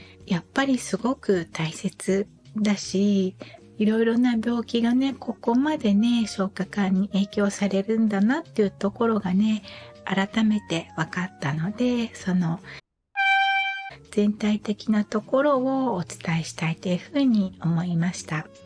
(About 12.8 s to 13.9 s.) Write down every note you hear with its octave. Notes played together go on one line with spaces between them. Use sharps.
G5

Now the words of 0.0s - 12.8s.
やっぱりすごく大切だし、いろいろな病気がね、ここまでね、消化管に影響されるんだなっていうところがね、改めて分かったので、その